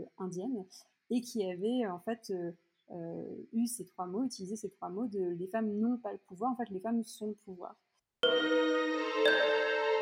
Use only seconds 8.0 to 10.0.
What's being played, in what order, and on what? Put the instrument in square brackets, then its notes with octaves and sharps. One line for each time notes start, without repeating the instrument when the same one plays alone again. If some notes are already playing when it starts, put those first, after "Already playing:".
[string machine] D#4 D#5 A#6 [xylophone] B4
[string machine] A4 C5 A#5
[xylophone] D5 G6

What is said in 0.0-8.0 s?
indienne, et qui avait en fait eu ces trois mots, utilisé ces trois mots les femmes n'ont pas le pouvoir, en fait les femmes sont le pouvoir.